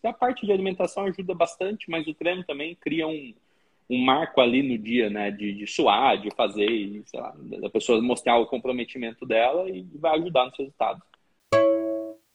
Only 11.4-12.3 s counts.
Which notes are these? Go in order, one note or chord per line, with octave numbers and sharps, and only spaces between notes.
E4 C#5